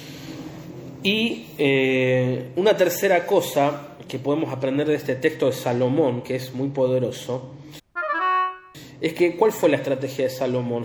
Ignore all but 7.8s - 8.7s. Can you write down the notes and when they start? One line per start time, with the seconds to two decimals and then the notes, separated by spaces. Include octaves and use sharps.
7.96 F4
8.02 D#5
8.08 D5
8.14 E4
8.19 F#4